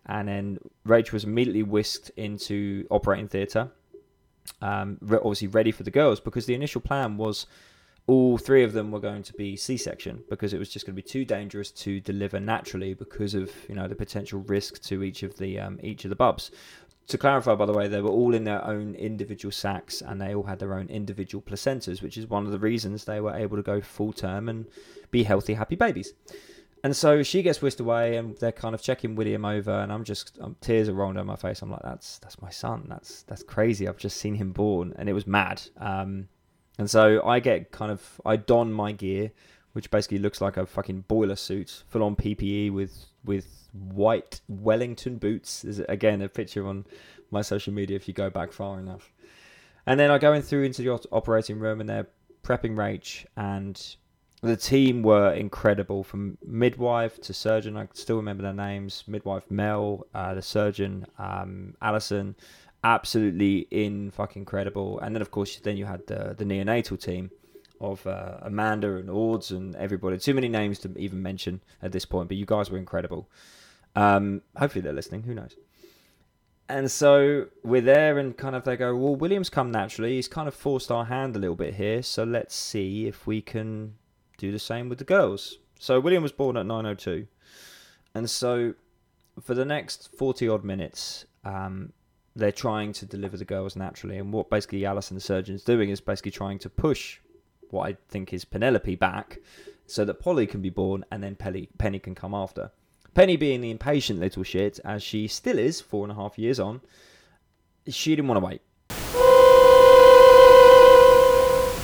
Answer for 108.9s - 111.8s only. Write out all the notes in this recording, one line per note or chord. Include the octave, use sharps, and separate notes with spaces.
B4 C5